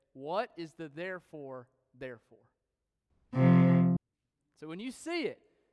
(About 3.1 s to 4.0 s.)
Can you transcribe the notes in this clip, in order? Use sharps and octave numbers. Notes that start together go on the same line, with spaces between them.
C3 F3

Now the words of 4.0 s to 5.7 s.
So when you see it,